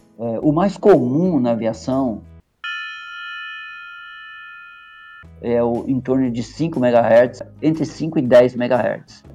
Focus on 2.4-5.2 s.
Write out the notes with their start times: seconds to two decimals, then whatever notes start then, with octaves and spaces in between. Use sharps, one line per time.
2.64 E6 F6 A6 D#7 F#7